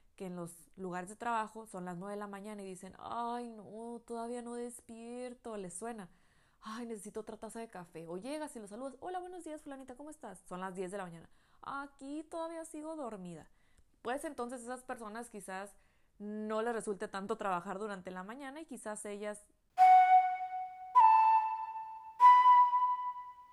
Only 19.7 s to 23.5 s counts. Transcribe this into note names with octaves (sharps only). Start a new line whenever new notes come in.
F#5
B5
A5
B5